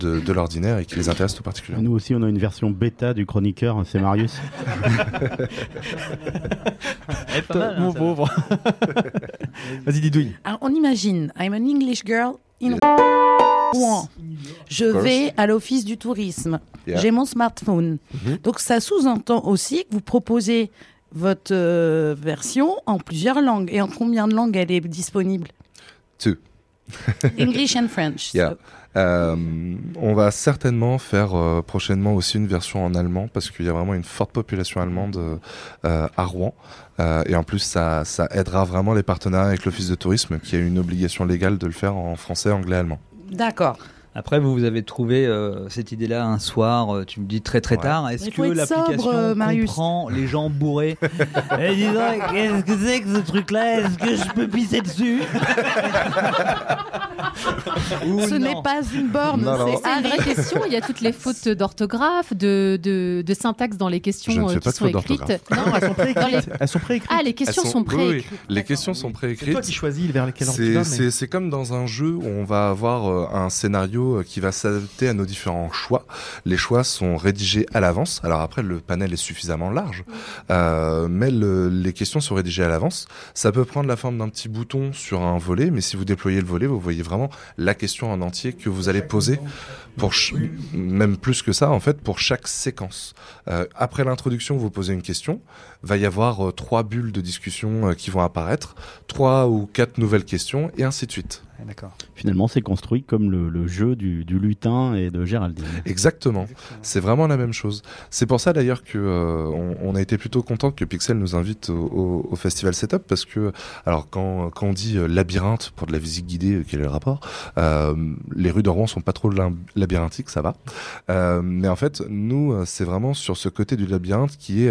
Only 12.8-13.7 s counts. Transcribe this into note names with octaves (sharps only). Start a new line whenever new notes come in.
D4
B4
A#5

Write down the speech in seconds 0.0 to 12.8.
de, de l'ordinaire et qui les intéressent tout particulièrement. Nous aussi, on a une version bêta du chroniqueur, c'est Marius. Mon pauvre. Vas-y, Didouille. Alors, on imagine, I'm an English girl in Yes.